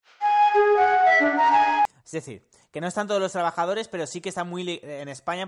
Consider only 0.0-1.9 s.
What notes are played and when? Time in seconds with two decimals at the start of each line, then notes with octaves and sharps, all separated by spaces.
0.22 G#5
0.55 G#4
0.77 F#5
1.05 E5
1.20 D4
1.37 A#5
1.53 G#5